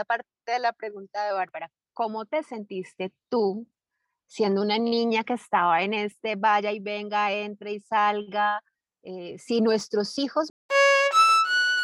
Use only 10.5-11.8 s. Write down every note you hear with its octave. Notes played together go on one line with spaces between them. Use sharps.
C#5
E6
F#6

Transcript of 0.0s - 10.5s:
parte de la pregunta de Bárbara. ¿Cómo te sentiste tú siendo una niña que estaba en este vaya y venga, entre y salga, eh, si nuestros hijos